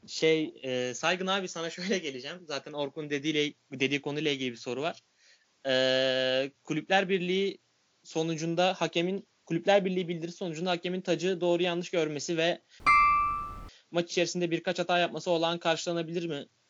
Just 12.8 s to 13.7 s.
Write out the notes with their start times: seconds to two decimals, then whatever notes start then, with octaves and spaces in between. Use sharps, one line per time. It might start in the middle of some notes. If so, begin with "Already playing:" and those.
12.86 D6 E6 C7